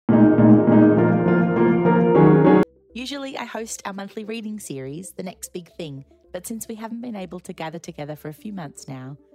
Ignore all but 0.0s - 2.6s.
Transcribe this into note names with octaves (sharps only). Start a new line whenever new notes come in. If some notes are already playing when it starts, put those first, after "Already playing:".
A#2 G#3 D#4
A#2 G#3 D#4
A#2 G#3 D#4
F3 A#3 F4 A#4
F3 A#3 F4 A#4
F3 A#3 F4 A#4
F3 A#3 F4 A#4
D#3 F#3 C#4 G#4
D#3 F#3 C#4 G#4